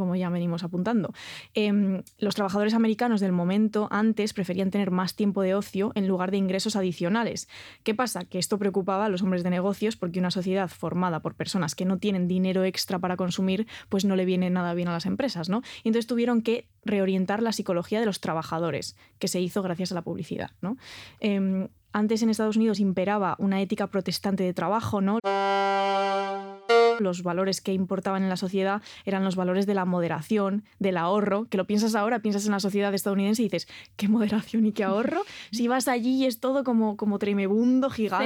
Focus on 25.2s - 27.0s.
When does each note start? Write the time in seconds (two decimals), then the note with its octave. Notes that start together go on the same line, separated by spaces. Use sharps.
25.25 G3
26.69 A#3